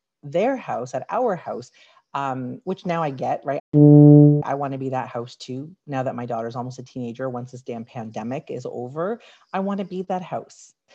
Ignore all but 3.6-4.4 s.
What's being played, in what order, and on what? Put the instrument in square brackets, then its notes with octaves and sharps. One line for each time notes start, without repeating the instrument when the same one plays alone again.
[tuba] D3